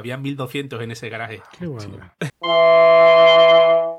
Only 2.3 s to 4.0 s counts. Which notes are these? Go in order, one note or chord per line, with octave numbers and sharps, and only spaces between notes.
E3 C6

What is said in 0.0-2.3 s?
había 1200 en ese garaje. Qué bueno.